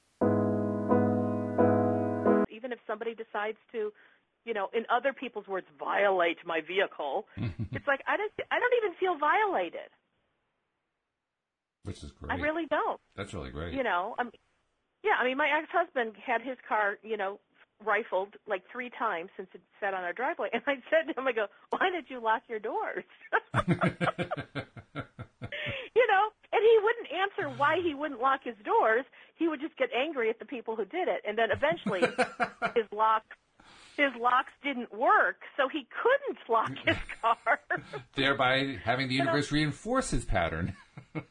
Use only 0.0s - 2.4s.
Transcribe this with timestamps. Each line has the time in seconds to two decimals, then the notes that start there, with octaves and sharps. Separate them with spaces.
0.21 G#2 G#3 B3 E4
0.89 G#2 G#3 B3 E4
1.58 G#2 G#3 B3 E4
2.26 G#3 B3 E4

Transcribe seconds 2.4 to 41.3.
Even if somebody decides to, you know, in other people's words, violate my vehicle, it's like I don't I don't even feel violated. Which is great. I really don't. That's really great. You know, um, yeah, I mean, my ex-husband had his car, you know, rifled like three times since it sat on our driveway, and I said to him, I go, "Why did you lock your doors?" you know, and he wouldn't answer why he wouldn't lock his doors. He would just get angry at the people who did it, and then eventually his lock. His locks didn't work, so he couldn't lock his car. Thereby having the universe reinforce his pattern.